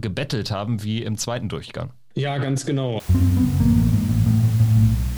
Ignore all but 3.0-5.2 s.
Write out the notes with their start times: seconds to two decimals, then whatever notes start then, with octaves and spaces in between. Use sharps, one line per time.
3.09 F#2
3.15 C4
3.26 F#2
3.37 B3
3.42 F#1
3.60 A1 A#3
3.76 A1
3.93 G#2
4.09 A1
4.26 A2
4.43 A2
4.60 A2
4.75 B1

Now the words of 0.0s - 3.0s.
gebettelt haben wie im zweiten Durchgang. Ja, ganz genau.